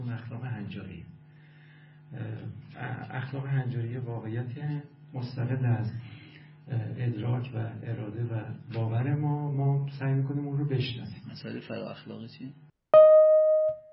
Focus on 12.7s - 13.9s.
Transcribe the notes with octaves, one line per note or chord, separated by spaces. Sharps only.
D#5